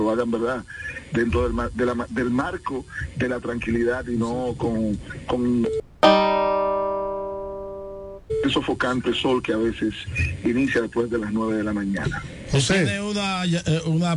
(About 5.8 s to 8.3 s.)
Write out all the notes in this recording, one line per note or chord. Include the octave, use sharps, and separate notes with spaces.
G3 D#4